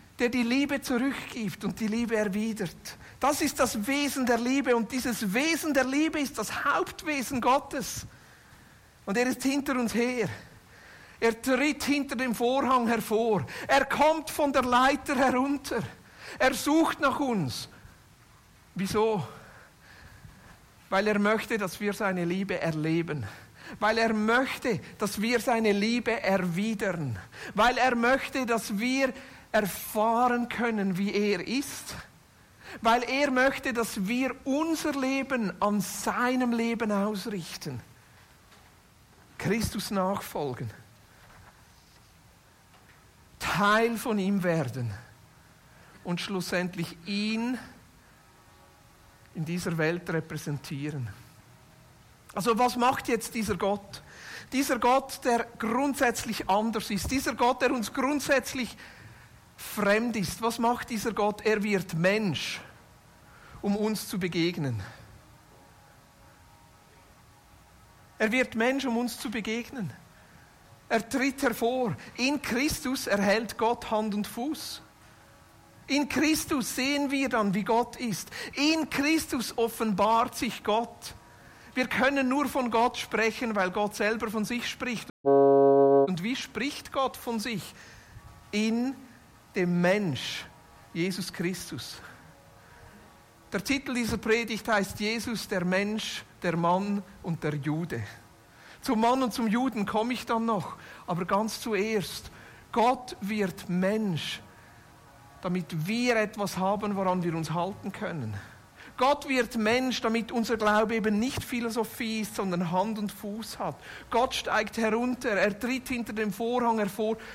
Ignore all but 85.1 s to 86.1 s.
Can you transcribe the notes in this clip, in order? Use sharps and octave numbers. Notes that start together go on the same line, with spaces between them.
C#3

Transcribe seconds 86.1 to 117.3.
Und wie spricht Gott von sich? In dem Mensch, Jesus Christus. Der Titel dieser Predigt heißt Jesus, der Mensch, der Mann und der Jude. Zum Mann und zum Juden komme ich dann noch, aber ganz zuerst, Gott wird Mensch, damit wir etwas haben, woran wir uns halten können. Gott wird Mensch, damit unser Glaube eben nicht Philosophie ist, sondern Hand und Fuß hat. Gott steigt herunter, er tritt hinter dem Vorhang hervor,